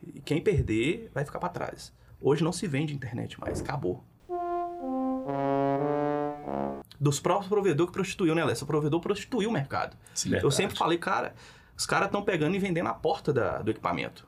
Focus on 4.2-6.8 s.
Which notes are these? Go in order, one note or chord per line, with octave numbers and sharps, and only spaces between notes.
F4
C4
C#3
D3
C#2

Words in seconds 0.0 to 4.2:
E quem perder vai ficar para trás. Hoje não se vende internet mais, acabou.